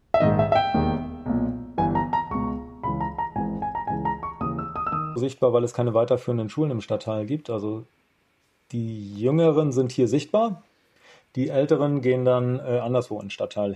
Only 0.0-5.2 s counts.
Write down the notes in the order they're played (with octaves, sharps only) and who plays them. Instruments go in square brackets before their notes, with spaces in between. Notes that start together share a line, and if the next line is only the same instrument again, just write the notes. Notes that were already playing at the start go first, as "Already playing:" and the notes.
[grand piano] E5
A#1 G#2 D#3 D#5
E5
E5
G5
E1 D#2 D#3
B1 A#2
G1 G2 E3 G#5
A#5
A#5
C#2 B2 C#6
C#2 C#3 E3 B5
A#5
A#5
G#1 G#2 E3 G#5
G#5
A#5
C#2 C#3 E3 G#5
A#5
C#6
D#2 C#3 E3 D#6
E6
D#6
E6
D#3 D#6